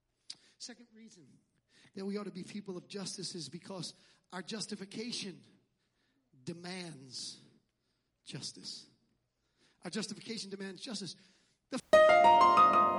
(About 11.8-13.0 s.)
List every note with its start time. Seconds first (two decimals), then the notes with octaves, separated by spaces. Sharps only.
11.93 D#5
12.09 F5
12.24 A#5
12.41 C6
12.57 D#6
12.73 D#6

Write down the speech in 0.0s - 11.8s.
Second reason that we ought to be people of justice is because our justification demands justice. Our justification demands justice. The